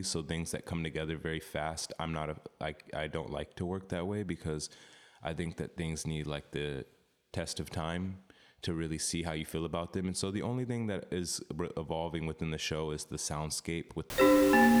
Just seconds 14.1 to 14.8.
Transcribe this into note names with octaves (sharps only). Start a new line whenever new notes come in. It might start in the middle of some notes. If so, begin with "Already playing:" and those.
D4 G4 C5
A#3